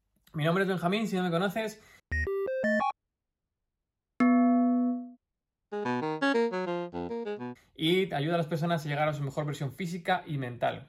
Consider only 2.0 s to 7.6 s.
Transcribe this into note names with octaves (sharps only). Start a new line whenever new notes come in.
D#2 A#6
G4
C5
A3 D#5 A6
G5 G#5 C#6
B3
G#3
B2
D#3
C#4
A#3
F#3
F3
F2
A#3
G#3
B2